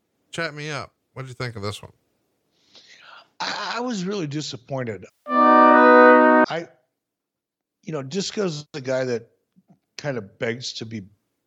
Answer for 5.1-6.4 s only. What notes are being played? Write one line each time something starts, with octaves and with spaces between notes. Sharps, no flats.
B3 D#4 F#4 D5
B4